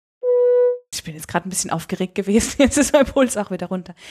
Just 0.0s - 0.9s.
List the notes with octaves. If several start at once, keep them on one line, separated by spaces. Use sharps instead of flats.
B4